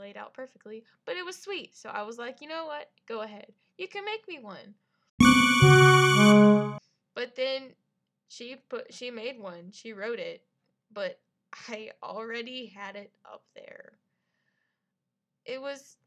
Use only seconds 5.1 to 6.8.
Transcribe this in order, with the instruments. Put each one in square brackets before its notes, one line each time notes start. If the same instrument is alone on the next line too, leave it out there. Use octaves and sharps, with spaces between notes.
[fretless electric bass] B3 C4 [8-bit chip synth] C#6 D6 F#6
[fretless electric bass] C#3 [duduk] F#4
[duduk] G#3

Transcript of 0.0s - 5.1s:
laid out perfectly, but it was sweet. So I was like, you know what? Go ahead. You can make me one.